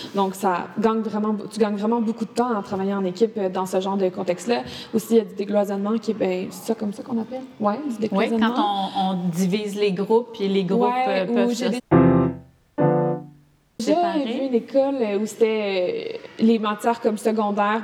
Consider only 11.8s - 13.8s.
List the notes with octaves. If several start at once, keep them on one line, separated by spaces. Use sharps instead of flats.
E2 C3 F3 C4
D3 F3 B3 D4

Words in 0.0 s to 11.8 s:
Donc, ça gagne vraiment, tu gagnes vraiment beaucoup de temps en travaillant en équipe euh, dans ce genre de contexte-là. Aussi, il y a du décloisonnement qui est, ben, c'est ça comme ça qu'on appelle? Oui, du décloisonnement. Oui, quand on, on, divise les groupes, puis les groupes ouais, peuvent se séparer.